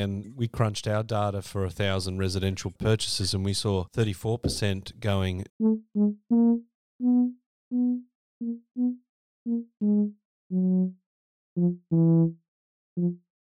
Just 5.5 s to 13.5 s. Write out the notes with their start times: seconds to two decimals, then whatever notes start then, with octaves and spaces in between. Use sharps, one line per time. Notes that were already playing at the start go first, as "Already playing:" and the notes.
5.61 A3
5.96 G#3
6.31 A#3
7.02 B3
7.72 B3
8.41 A#3
8.77 B3
9.47 A#3
9.82 G#3
10.52 F#3
11.57 F3
11.92 E3
12.97 F3